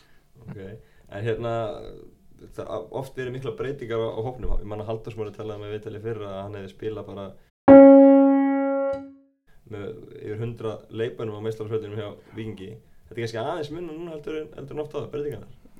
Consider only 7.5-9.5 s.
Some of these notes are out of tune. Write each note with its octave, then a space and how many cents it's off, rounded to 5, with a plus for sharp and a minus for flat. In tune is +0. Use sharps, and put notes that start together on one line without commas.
C#4 -20